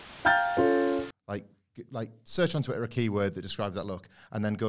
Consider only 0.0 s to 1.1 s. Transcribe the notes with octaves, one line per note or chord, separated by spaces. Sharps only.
F5 G5 A#5 F6 G6 A6
C#4 F4 A4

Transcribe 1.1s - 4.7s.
Like g- like search on Twitter a keyword that describes that look, and then go